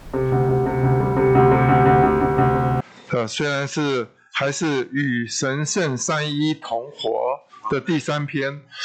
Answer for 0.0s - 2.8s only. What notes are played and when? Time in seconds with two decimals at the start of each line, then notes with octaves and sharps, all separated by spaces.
0.14 C3
0.32 D2
0.48 D2
0.66 C3
0.83 D2
1.00 G3
1.17 C3
1.35 D2
1.51 C3
1.69 D2
1.86 D2
2.03 D2
2.21 D2
2.38 D2
2.54 C3